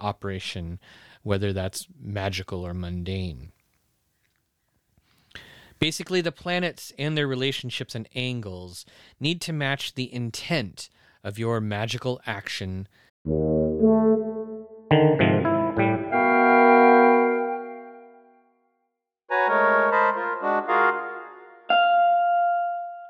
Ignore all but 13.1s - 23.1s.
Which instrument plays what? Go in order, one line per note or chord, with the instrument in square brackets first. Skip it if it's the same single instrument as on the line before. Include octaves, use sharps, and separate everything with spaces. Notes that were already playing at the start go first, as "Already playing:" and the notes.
[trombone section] D#2
A3
[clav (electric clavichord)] D3 D#3
G#2 C3 F3
E4
A2 G3
[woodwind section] B3 F#4 A#4 E5 F5 G5
[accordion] F#4 B4 C#5 G#5 A#5
G#3 A3 A#4 C#5
A#4 C5 D#5 A5 B5
F4 A#4
G#3 D4 F#4
F4 F#4 G#4 A#4 F5
[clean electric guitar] F5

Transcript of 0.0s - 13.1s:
operation, whether that's magical or mundane. Basically, the planets and their relationships and angles need to match the intent of your magical action,